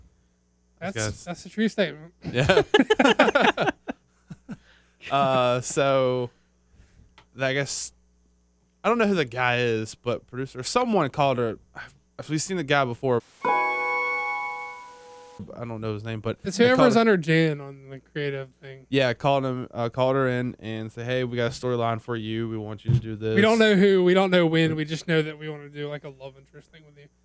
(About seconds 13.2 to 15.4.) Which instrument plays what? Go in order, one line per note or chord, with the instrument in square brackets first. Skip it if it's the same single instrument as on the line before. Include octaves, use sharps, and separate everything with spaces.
[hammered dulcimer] B4 G#5 [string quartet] C#6